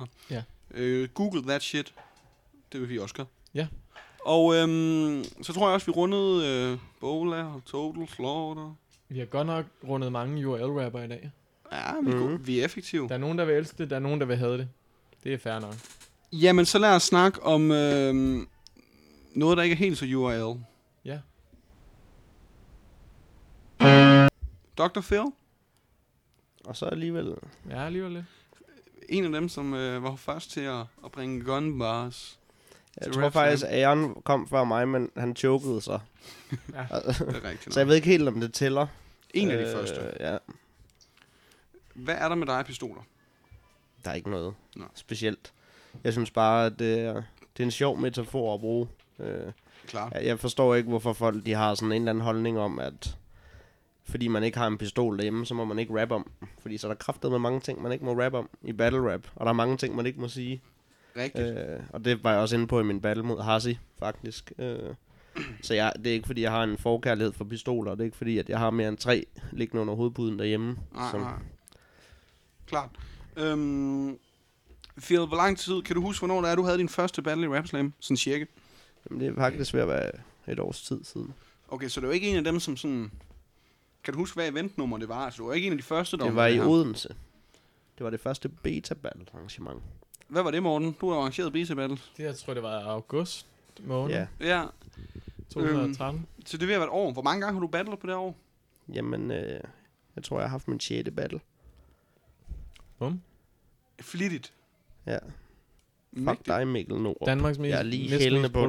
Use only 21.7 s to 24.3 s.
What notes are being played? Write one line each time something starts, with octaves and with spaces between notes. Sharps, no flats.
C#3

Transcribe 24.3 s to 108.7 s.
Dr. Phil, Og så alligevel... ja alligevel lidt. en af dem, som øh, var først til at, at bringe gun bars. Jeg tror faktisk, at Aaron kom før mig, men han chokede sig. Ja. Altså, Det er rigtigt. så jeg ved ikke helt, om det tæller. en af de Øh, første. Ja, Hvad er der med dig pistoler? Der er ikke noget Nå. specielt. Jeg synes bare, at det er, det er en sjov metafor at bruge. Øh, Klart. jeg- jeg forstår ikke, hvorfor folk de har sådan en eller anden holdning om, at fordi man ikke har en pistol derhjemme, så må man ikke rap om. Fordi så er der kraftet med mange ting, man ikke må rap om i battle rap. Og der er mange ting, man ikke må sige. Rigtigt. Øh, og det var jeg også inde på i min battle mod Hasi, faktisk. Øh, så jeg, det er ikke fordi, jeg har en forkærlighed for pistoler. Det er ikke fordi, at jeg har mere end tre liggende under hovedpuden derhjemme. Nej, som, nej. Klart. Øhm, Phil, hvor lang tid, kan du huske, hvornår det er, du havde din første battle i Rap Slam? Sådan cirka. Jamen, det er faktisk ved at være et års tid siden. Okay, så det var ikke en af dem, som sådan... Kan du huske, hvad eventnummer det var? Altså, du var ikke en af de første, der Det var i her. Odense. Det var det første beta battle arrangement. Hvad var det, Morten? Du har arrangeret beta battle. Det jeg tror, det var august måned Ja, Ja, 2013. så det er ved at være et år. Hvor mange gange har du battlet på det år? jamen, øh, jeg tror, jeg har haft min 6. battle. Bum. Flittigt. Ja, fuck Mægtigt. dig, Mikkel Nord. Danmarks mest, Jeg er lige næsten hældende mest på dig.